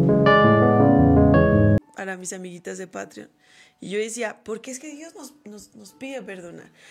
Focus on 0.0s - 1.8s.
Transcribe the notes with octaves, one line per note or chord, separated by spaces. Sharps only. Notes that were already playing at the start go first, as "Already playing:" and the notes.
Already playing: C#3 E3 F#3
G#3
G#3 D5
A2
B3
C#3
E2
G#3
E3 C#5
G#2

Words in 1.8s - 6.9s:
para mis amiguitas de Patreon. Y yo decía, ¿por qué es que Dios nos, nos, nos pide perdonar?